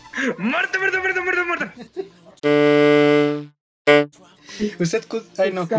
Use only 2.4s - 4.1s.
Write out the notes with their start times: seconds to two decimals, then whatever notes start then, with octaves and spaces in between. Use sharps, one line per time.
2.45 D3
3.87 D3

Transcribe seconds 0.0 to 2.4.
¡Marta, Marta, Marta, Marta, Marta!